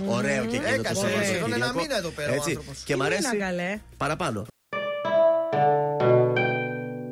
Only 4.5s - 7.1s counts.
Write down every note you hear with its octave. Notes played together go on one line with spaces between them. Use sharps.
D5
E4
D3
B2
G5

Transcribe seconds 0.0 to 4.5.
Ωραίο και εκείνο Έκατσε, το ωραία. Σαββατοκύριακο. Σχεδόν ένα μήνα εδώ πέρα ο Έτσι. άνθρωπος. Και μ' αρέσει. μήνα, καλέ. Παραπάνω.